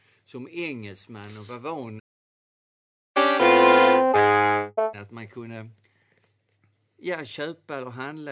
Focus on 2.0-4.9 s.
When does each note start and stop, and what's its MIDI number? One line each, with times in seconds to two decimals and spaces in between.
3.15 3.38 61
3.15 3.38 62
3.15 3.38 67
3.40 3.97 45
3.40 3.97 59
3.40 4.10 60
3.40 3.97 65
4.13 4.61 44
4.13 4.63 68
4.77 4.86 57